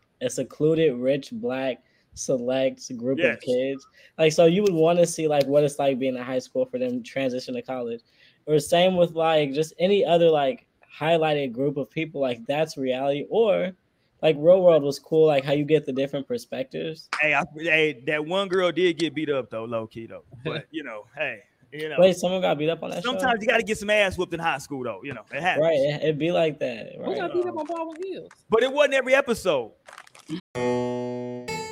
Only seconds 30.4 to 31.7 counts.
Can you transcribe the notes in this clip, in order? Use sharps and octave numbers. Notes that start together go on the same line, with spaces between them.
B2
A4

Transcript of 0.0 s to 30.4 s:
a secluded rich black select group Yes. of kids. Like so you would want to see like what it's like being in high school for them transition to college. Or same with like just any other like highlighted group of people like that's reality or like real world was cool like how you get the different perspectives. Hey, I, hey, that one girl did get beat up though, low key though. But you know, hey, you know, Wait, someone got beat up on that sometimes you got to get some ass whooped in high school though. You know, it happens. Right, it, it'd be like that. We Right. got beat up on Baldwin Hills. But it wasn't every episode.